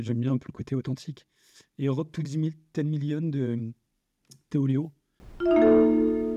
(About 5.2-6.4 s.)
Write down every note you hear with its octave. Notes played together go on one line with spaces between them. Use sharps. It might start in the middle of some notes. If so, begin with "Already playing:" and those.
F4
E5
D#4
A#3
A4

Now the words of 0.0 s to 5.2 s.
J'aime bien un peu le côté authentique. Et Road to 10 Million de Théo